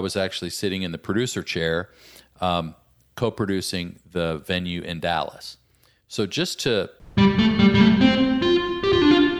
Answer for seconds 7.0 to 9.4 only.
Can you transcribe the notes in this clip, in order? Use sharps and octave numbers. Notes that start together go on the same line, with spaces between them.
G3
A3
G3
G3
A3
C4
F4
G4
F4
D4
F4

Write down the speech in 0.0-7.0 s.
was actually sitting in the producer chair, um, co-producing the venue in Dallas. So just to